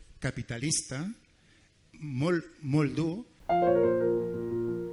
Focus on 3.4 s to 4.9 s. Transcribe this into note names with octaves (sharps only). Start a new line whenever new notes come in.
F3 F5
C5
A#2 C#5
A#4
A#2 C5
F3 A#4
F3
A#2
A#2
F3